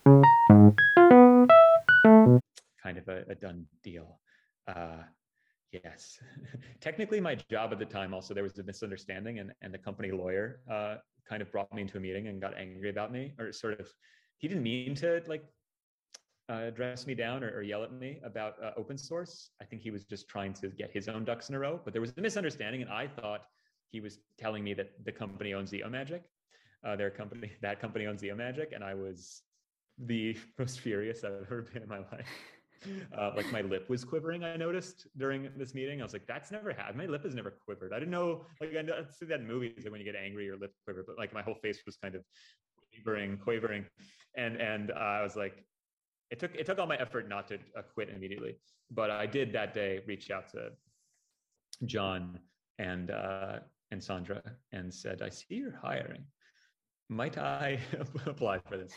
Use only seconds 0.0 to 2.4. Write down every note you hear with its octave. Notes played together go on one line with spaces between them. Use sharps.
C#3
A#5
G#2
G#6
F4
B3
E5
F#6
A3
B2